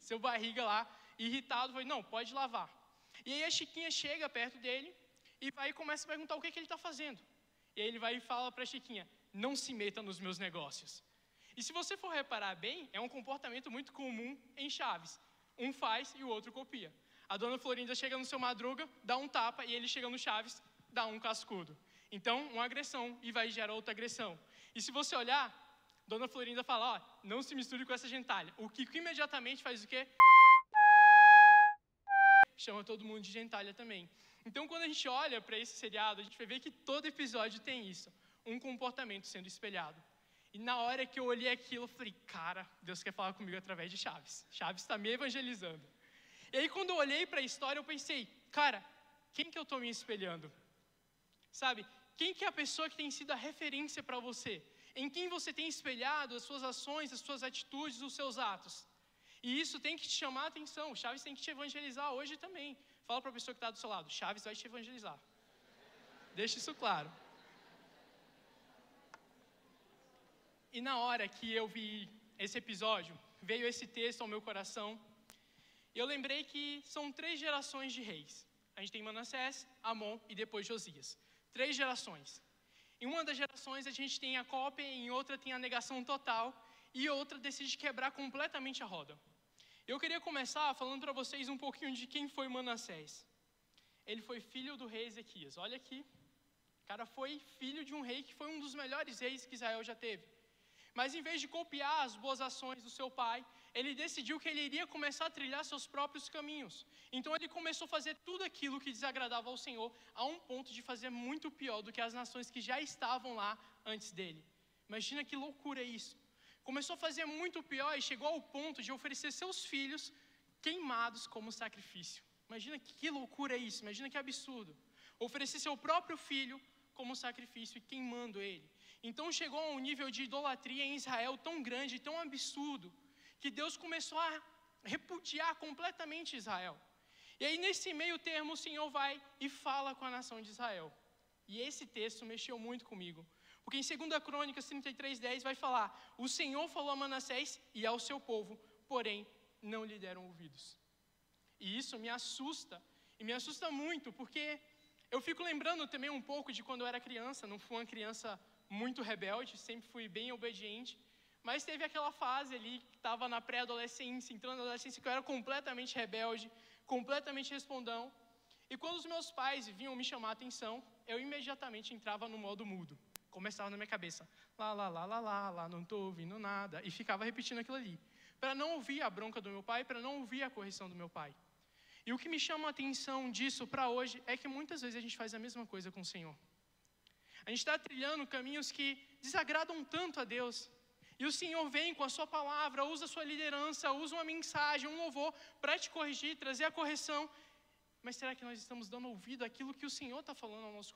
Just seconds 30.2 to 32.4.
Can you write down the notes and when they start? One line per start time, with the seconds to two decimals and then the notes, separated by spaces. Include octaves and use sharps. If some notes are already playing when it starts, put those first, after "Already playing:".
Already playing: C6
30.76 G#5
32.10 G5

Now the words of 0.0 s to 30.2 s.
Seu barriga lá, irritado, foi: Não, pode lavar. E aí a Chiquinha chega perto dele e vai e começa a perguntar o que, que ele está fazendo. E aí ele vai e fala para a Chiquinha: Não se meta nos meus negócios. E se você for reparar bem, é um comportamento muito comum em Chaves. Um faz e o outro copia. A dona Florinda chega no seu madruga, dá um tapa, e ele chega no Chaves, dá um cascudo. Então, uma agressão e vai gerar outra agressão. E se você olhar, Dona Florinda fala, não se misture com essa gentalha. O Kiko imediatamente faz o quê?